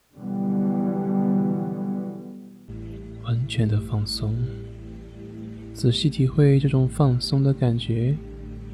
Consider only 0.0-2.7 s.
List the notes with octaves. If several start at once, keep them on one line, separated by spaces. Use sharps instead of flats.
B2 D3 E3 F#3 G3 B3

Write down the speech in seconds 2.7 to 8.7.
完全的放松。仔细体会这种放松的感觉，